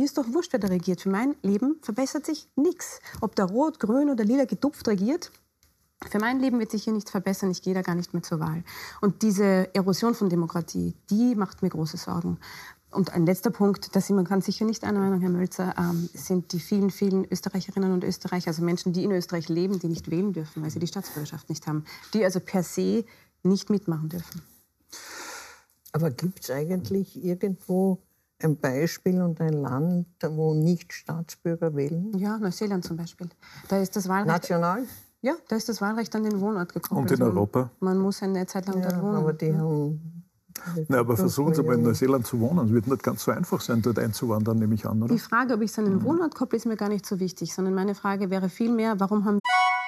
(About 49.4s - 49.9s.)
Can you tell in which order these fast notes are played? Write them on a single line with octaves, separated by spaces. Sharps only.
B5 F#5 C#6